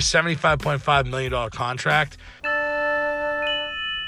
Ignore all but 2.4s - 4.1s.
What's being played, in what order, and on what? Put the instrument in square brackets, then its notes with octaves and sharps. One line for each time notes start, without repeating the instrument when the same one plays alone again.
[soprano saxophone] D4 [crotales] E6 A6 E7
[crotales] D#7 F#7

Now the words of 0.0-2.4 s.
$75.5 million contract.